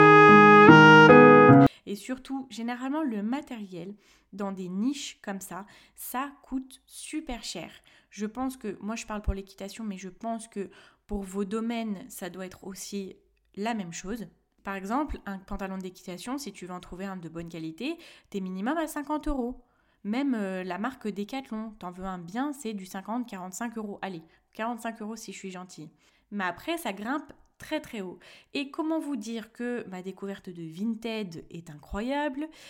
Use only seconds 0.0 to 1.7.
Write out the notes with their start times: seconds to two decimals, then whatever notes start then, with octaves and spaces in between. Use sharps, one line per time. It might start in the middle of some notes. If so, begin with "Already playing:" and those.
Already playing: D#3 G#4
0.28 G#3
0.68 D#3 A#4
1.09 B3 G#4
1.49 C#3